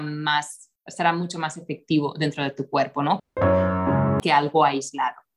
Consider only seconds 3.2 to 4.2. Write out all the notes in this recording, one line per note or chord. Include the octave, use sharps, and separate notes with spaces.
C5
F#2 C#5
C#3 G#3 C#4